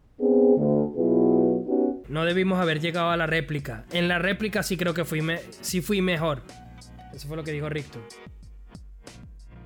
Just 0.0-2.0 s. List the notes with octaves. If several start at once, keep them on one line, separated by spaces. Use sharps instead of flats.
B3 C4 D4 G#4
D2
B2 F#3 E4 F4 G#4 B4
B3 C#4 D#4 F#4 G4 B4